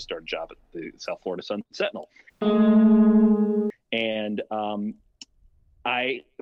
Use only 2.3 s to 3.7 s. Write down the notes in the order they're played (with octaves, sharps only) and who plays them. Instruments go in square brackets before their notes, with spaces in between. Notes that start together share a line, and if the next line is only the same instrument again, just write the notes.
[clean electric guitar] G#3 [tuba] A3